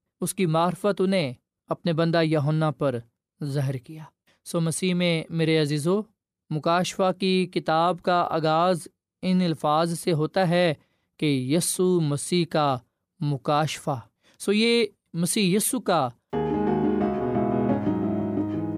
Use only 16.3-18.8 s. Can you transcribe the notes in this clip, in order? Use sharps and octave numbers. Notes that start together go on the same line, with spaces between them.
D#2 G#4
D#3 G#3
D#2 F#4
D#3 G#3
C#2 F#4
B2 G#3
C#2 E4
B2 G#3
G#2 C#4
F#3 D#4
G#2 E4
F#3
G#2 D#4
E3 G#3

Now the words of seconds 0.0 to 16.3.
اس کی معرفت انہیں اپنے بندہ یونا پر ظاہر کیا۔ سو مسیح میں میرے عزیز و مکاشفہ کی کتاب کا آغاز ان الفاظ سے ہوتا ہے کہ یسو مسیح کا مکاشفہ۔ سو یہ مسیح یسو کا